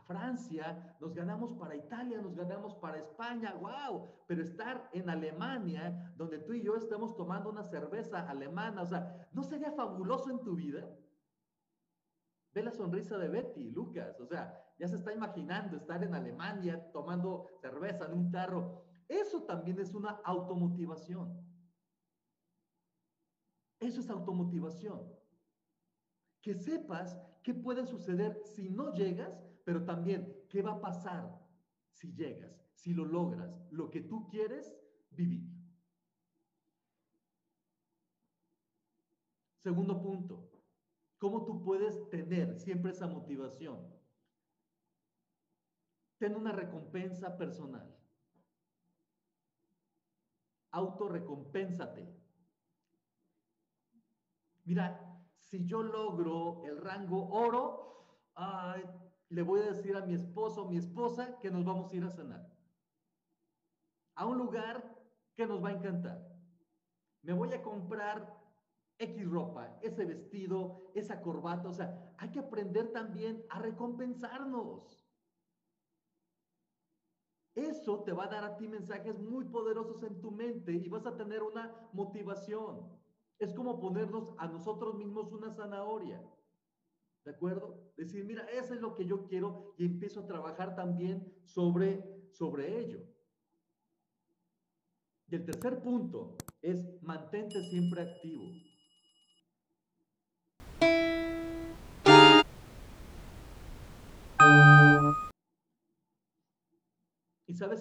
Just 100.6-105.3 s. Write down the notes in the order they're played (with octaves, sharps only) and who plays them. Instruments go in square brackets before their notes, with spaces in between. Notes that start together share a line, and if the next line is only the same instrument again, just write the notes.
[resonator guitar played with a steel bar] E4
[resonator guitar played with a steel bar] D3 [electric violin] D#4 G#4 [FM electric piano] G4 [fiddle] F5 A#5
[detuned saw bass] D3 [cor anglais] G5 [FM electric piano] D#6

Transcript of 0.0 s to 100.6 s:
Francia, nos ganamos para Italia, nos ganamos para España, wow, pero estar en Alemania, donde tú y yo estamos tomando una cerveza alemana, o sea, ¿no sería fabuloso en tu vida? Ve la sonrisa de Betty, Lucas, o sea, ya se está imaginando estar en Alemania tomando cerveza en un carro. Eso también es una automotivación. Eso es automotivación. Que sepas qué puede suceder si no llegas, pero también qué va a pasar si llegas, si lo logras, lo que tú quieres vivir. Segundo punto, ¿Cómo tú puedes tener siempre esa motivación? Ten una recompensa personal. Autorecompénsate. Mira, si yo logro el rango oro, le voy a decir a mi esposo o mi esposa que nos vamos a ir a cenar. A un lugar que nos va a encantar. Me voy a comprar X ropa, ese vestido, esa corbata. O sea, hay que aprender también a recompensarnos. Eso te va a dar a ti mensajes muy poderosos en tu mente y vas a tener una motivación. Es como ponernos a nosotros mismos una zanahoria. ¿De acuerdo? Decir, mira, eso es lo que yo quiero y empiezo a trabajar también sobre, sobre ello. Y el tercer punto es mantente siempre activo.